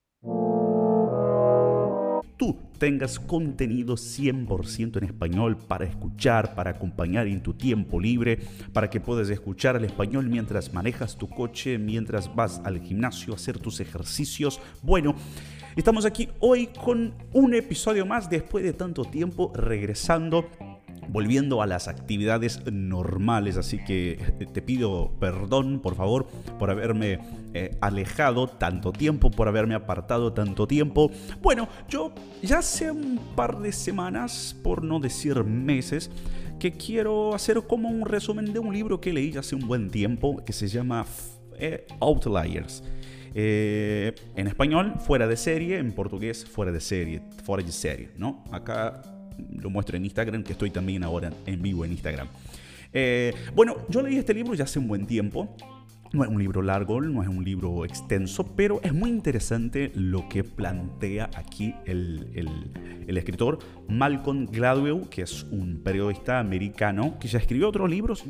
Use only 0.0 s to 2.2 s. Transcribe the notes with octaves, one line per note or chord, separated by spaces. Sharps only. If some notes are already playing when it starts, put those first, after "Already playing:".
A#2 F3 A3
E2 B2 G#3
G3 B3 D#4